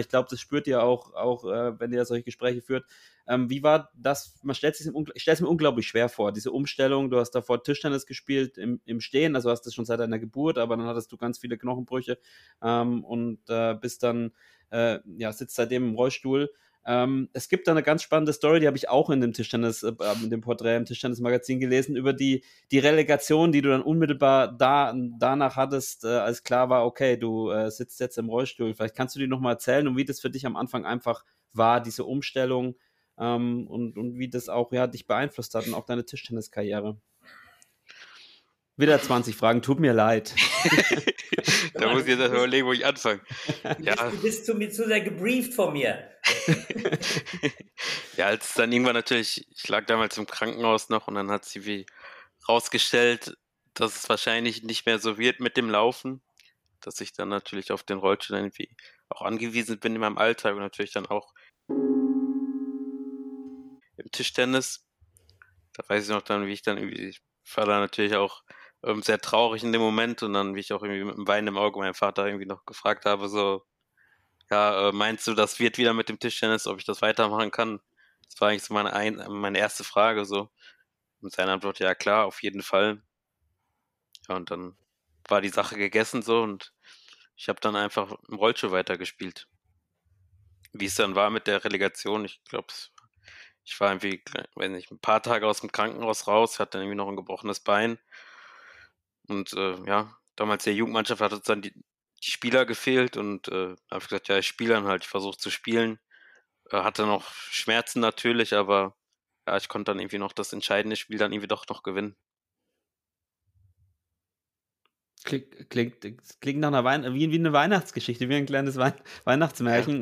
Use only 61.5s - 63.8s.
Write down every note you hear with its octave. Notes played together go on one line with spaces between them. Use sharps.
C4 C#4 G#4